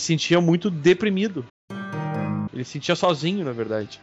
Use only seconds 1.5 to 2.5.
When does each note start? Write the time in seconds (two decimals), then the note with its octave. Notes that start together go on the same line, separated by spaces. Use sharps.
1.70 G3
1.92 D#3
2.14 G#2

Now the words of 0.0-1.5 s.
sentia muito deprimido.